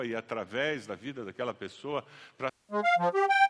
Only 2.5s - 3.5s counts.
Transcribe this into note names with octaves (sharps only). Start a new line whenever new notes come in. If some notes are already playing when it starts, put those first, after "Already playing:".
G#3
F5
F3
G4
G5